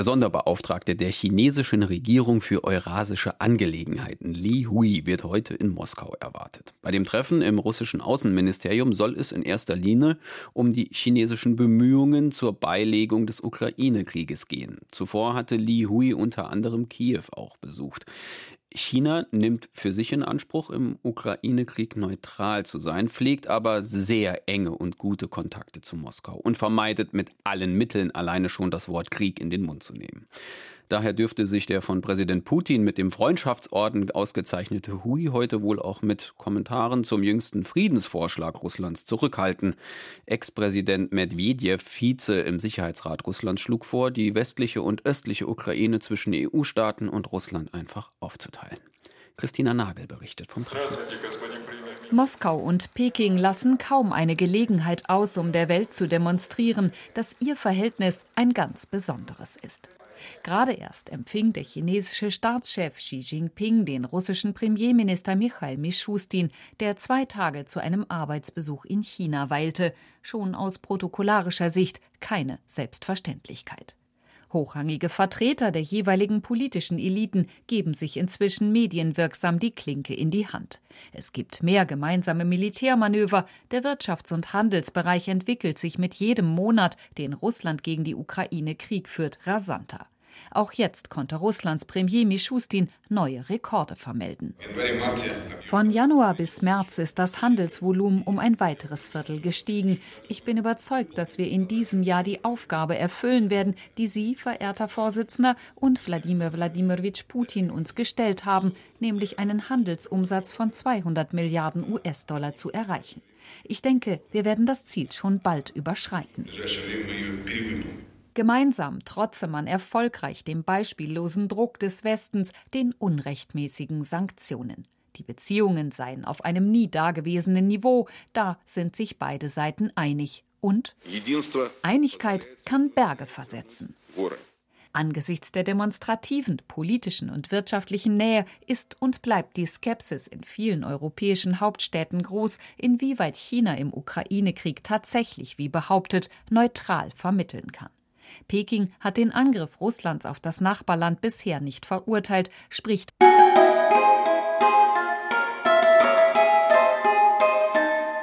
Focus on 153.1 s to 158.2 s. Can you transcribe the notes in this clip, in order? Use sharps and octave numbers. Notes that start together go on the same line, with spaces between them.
F#4 A4 G#5
G5
E4 D#5
G#4 C5
E4
G#4 C5
F4
A#4 C#5
F4 E5
E5
A#4 C#5 D#5
E5
G#4 E5
C5 D#5 A5
G#4
C5 D#5
D#4 A5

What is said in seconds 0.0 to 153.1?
Sonderbeauftragte der chinesischen Regierung für eurasische Angelegenheiten, Li Hui, wird heute in Moskau erwartet. Bei dem Treffen im russischen Außenministerium soll es in erster Linie um die chinesischen Bemühungen zur Beilegung des Ukraine-Krieges gehen. Zuvor hatte Li Hui unter anderem Kiew auch besucht. China nimmt für sich in Anspruch, im Ukraine-Krieg neutral zu sein, pflegt aber sehr enge und gute Kontakte zu Moskau und vermeidet mit allen Mitteln alleine schon das Wort Krieg in den Mund zu nehmen. Daher dürfte sich der von Präsident Putin mit dem Freundschaftsorden ausgezeichnete Hui heute wohl auch mit Kommentaren zum jüngsten Friedensvorschlag Russlands zurückhalten. Ex-Präsident Medvedev, Vize im Sicherheitsrat Russlands, schlug vor, die westliche und östliche Ukraine zwischen EU-Staaten und Russland einfach aufzuteilen. Christina Nagel berichtet vom Treffen. Moskau und Peking lassen kaum eine Gelegenheit aus, um der Welt zu demonstrieren, dass ihr Verhältnis ein ganz besonderes ist. Gerade erst empfing der chinesische Staatschef Xi Jinping den russischen Premierminister Michail Mischustin, der zwei Tage zu einem Arbeitsbesuch in China weilte, schon aus protokollarischer Sicht keine Selbstverständlichkeit. Hochrangige Vertreter der jeweiligen politischen Eliten geben sich inzwischen medienwirksam die Klinke in die Hand. Es gibt mehr gemeinsame Militärmanöver, der Wirtschafts- und Handelsbereich entwickelt sich mit jedem Monat, den Russland gegen die Ukraine Krieg führt, rasanter. Auch jetzt konnte Russlands Premier Mischustin neue Rekorde vermelden. Von Januar bis März ist das Handelsvolumen um ein weiteres Viertel gestiegen. Ich bin überzeugt, dass wir in diesem Jahr die Aufgabe erfüllen werden, die Sie, verehrter Vorsitzender, und Wladimir Wladimirovich Putin uns gestellt haben, nämlich einen Handelsumsatz von 200 Milliarden US-Dollar zu erreichen. Ich denke, wir werden das Ziel schon bald überschreiten. Gemeinsam trotze man erfolgreich dem beispiellosen Druck des Westens, den unrechtmäßigen Sanktionen. Die Beziehungen seien auf einem nie dagewesenen Niveau, da sind sich beide Seiten einig. Und Einigkeit kann Berge versetzen. Angesichts der demonstrativen politischen und wirtschaftlichen Nähe ist und bleibt die Skepsis in vielen europäischen Hauptstädten groß, inwieweit China im Ukraine-Krieg tatsächlich, wie behauptet, neutral vermitteln kann. Peking hat den Angriff Russlands auf das Nachbarland bisher nicht verurteilt, spricht